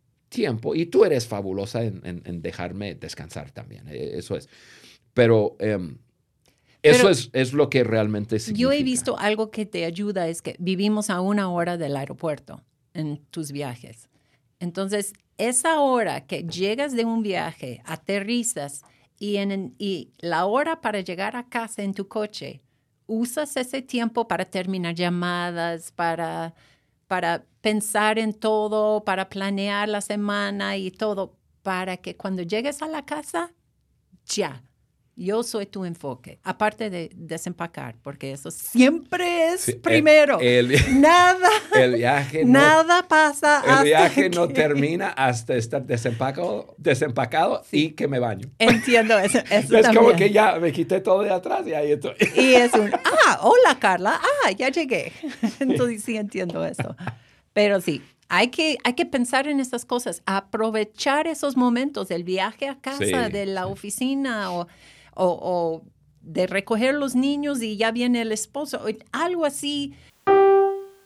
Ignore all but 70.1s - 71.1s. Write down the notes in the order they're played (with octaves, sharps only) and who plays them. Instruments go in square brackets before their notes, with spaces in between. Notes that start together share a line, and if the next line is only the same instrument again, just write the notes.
[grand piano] G4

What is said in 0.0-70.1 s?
tiempo. Y tú eres fabulosa en, dejarme descansar también, e, eso es. Pero, em, eso es, es, lo que realmente significa. Yo he visto algo que te ayuda, es que vivimos a una hora del aeropuerto en tus viajes. Entonces, esa hora que llegas de un viaje, aterrizas y, en, la hora para llegar a casa en tu coche, usas ese tiempo para terminar llamadas, para para pensar en todo, para planear la semana y todo, para que cuando llegues a la casa, ya, yo soy tu enfoque, aparte de desempacar, porque eso siempre es primero. nada, el viaje nada pasa. El viaje no termina hasta estar desempacado, desempacado y que me baño. Entiendo eso. es como que ya me quité todo de atrás y ahí estoy. Y es un, ah, hola Carla, ah, ya llegué. Entonces sí entiendo eso. Pero sí, hay que, hay que pensar en estas cosas, aprovechar esos momentos del viaje a casa, de la oficina o o, de recoger los niños y ya viene el esposo, algo así.